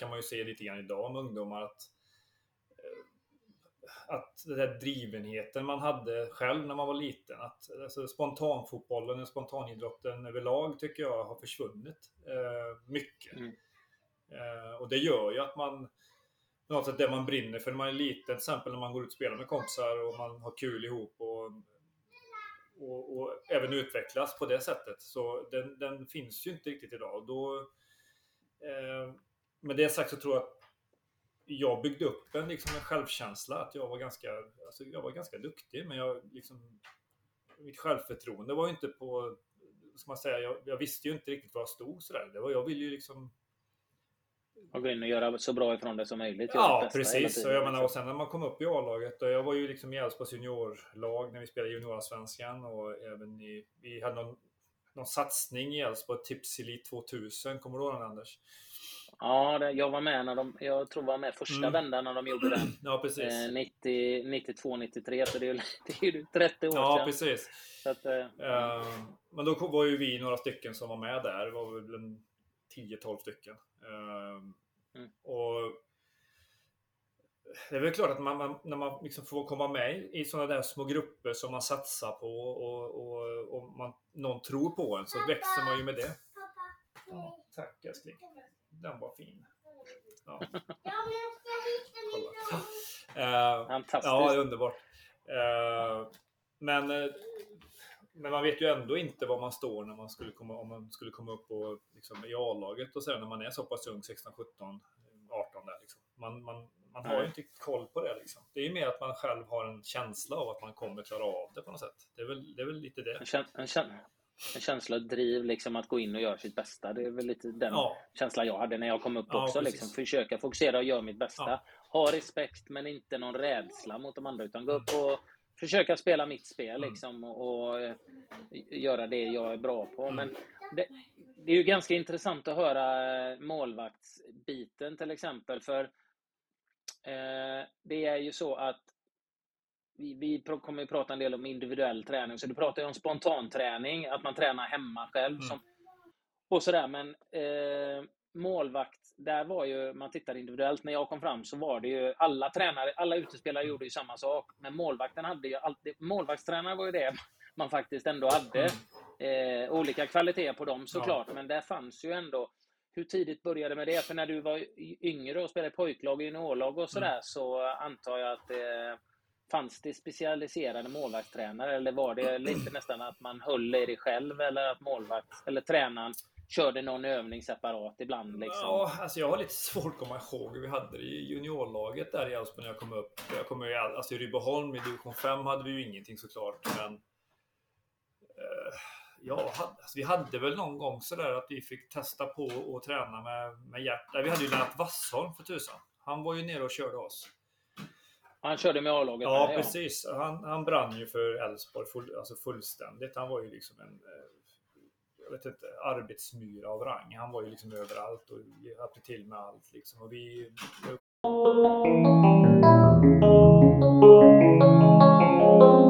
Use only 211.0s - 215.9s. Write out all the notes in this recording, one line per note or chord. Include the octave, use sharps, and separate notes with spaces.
A#3
A#3
A#3
E3
C#4
G3
A#2
E4
E2
C#3
G#3
E2
C#3
C#4
G#3
C#3
E3
C#4
G#3
C#4
F3
G#3
C4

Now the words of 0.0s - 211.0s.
kan man ju se lite grann idag med ungdomar att eh, att den där drivenheten man hade själv när man var liten. Att, alltså, spontanfotbollen och spontanidrotten överlag tycker jag har försvunnit eh, mycket. Mm. Eh, och det gör ju att man något det man brinner för när man är liten, till exempel när man går ut och spelar med kompisar och man har kul ihop och, och, och även utvecklas på det sättet. Så den, den finns ju inte riktigt idag. Och Då, eh, med det sagt så tror jag att jag byggde upp en, liksom en självkänsla att jag var ganska, alltså jag var ganska duktig men jag liksom mitt självförtroende var ju inte på, ska man säga, jag, jag visste ju inte riktigt var jag stod sådär. Det var, jag ville ju liksom och gå in och göra så bra ifrån det som möjligt. Ja, precis. Och, jag menar, och liksom. sen när man kom upp i A-laget, och jag var ju liksom i Elfsborgs juniorlag när vi spelade juniorsvenskan och även i... Vi hade någon, någon satsning i Elfsborg, Tips Elite 2000. Kommer du ihåg den Anders? Ja, det, jag var med när de, jag tror var med första Mm. vändan när de gjorde den. Ja, precis. Eh, 90, 92, 93, så det är ju det är ju 30 år ja, sedan. precis. Att, eh, Eh, men då var ju vi några stycken som var med där. Det var väl en 10-12 stycken. Eh, Mm. Och det är väl klart att man, man, när man liksom får komma med i sådana där små grupper som man satsar på och, och, och man, någon tror på en så växer man ju med det. Ja, tack älskling. Den var fin. Ja, kolla. Eh, fantastiskt. Ja, underbart. Eh, men, eh, men man vet ju ändå inte var man står när man skulle komma, om man skulle komma upp på, liksom, i A-laget och sen när man är så pass ung, 16, 17, 18 där. Liksom. Man, man, man har ju inte koll på det. Liksom. Det är ju mer att man själv har en känsla av att man kommer klara av det på något sätt. Det är väl, det är väl lite det. En, käns en, käns en känsla av driv, liksom att gå in och göra sitt bästa. Det är väl lite den Ja. känslan jag hade när jag kom upp Ja, också. precis. Liksom. Försöka fokusera och göra mitt bästa. Ja. Ha respekt, men inte någon rädsla mot de andra. Utan gå upp och försöka spela mitt spel Mm. liksom, och, och eh, göra det jag är bra på. Mm. Men det, det är ju ganska intressant att höra eh, målvaktsbiten till exempel. För eh, det är ju så att vi, vi kommer ju prata en del om individuell träning, så du pratar ju om spontanträning, att man tränar hemma själv. Mm. Som, och sådär, men eh, målvakt, där var ju, man tittar individuellt, när jag kom fram så var det ju, alla tränare, alla utespelare gjorde ju samma sak, men målvakten hade ju alltid, målvaktstränare var ju det man faktiskt ändå hade. Eh, olika kvaliteter på dem såklart, men där fanns ju ändå hur tidigt började med det? För när du var yngre och spelade i pojklag och juniorlag och sådär så antar jag att det Fanns det specialiserade målvaktstränare? Eller var det lite nästan att man höll i det själv eller att målvakt eller tränaren körde någon övning separat ibland? Liksom? Ja, alltså jag har lite svårt att komma ihåg hur vi hade det i juniorlaget där i Elfsborg när jag kom upp. Jag kommer ju, alltså i Rydboholm i division 5 hade vi ju ingenting såklart, men... Eh, ja, alltså vi hade väl någon gång sådär att vi fick testa på och träna med, med. Nej, Vi hade ju Lennart Wassholm för tusan. Han var ju nere och körde oss. Han körde med A-laget? Ja, precis. Han, han brann ju för Elfsborg full, alltså fullständigt. Han var ju liksom en eh, jag vet inte, arbetsmyra av rang. Han var ju liksom överallt och hjälpte till med allt. Liksom. Och vi, jag